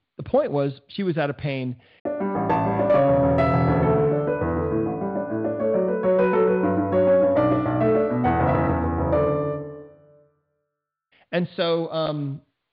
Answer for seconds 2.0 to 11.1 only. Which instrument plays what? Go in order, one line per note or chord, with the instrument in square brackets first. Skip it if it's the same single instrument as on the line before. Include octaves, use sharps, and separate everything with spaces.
[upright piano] D4
G3
A1
A1 A5
G3
D4
D5
C#3 C#5
E1
E1
C#3 E5
E1
D2
A3 A4
D3
D4
D4 B4
E2
D3
A2
A1
G3
D4
A2
D4
A3 C#5
F#3 D5
A3 B4
F#3 C#5
F#3 B4
F#3 A4
F#3 B4
G2
G2
F#3 C#5
C#4
G2
B1 D5
D4
B1
A3 E5
D4
B2
E2 F#5
F#1
E5
E2
E2
E2
F#1
D3 D5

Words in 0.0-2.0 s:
the point was she was out of pain,